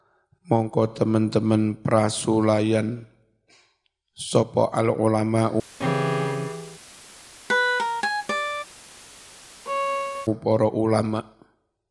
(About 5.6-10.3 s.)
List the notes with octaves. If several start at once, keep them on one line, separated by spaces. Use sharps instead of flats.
C#3 E3 C4 C#4 G4 G#4
B4
A#4
G#5
D5
C#5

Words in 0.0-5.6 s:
Mongko teman-teman prasulayan sopo al ulama